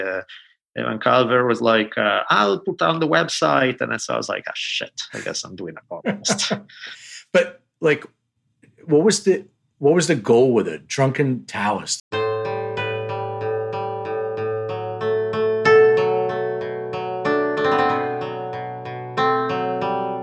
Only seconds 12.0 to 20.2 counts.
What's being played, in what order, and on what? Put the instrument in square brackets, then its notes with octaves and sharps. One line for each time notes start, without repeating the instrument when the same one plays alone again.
[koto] A2 C5
G3
A2 B4
G3
A2
G3
A2
A2
F#3
A3
A3
B2 A4
F#3
A3
B2
F#3
A3 D4
A3 D4
C4
B3
C4
B2 B3
F#3
B2
B2
A3 C4
F#3
G3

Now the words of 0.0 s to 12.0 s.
Uh, Evan Culver was like, uh, I'll put on the website. And so I was like, oh, shit, I guess I'm doing a podcast. but like, what was the, what was the goal with it? Drunken Taoist.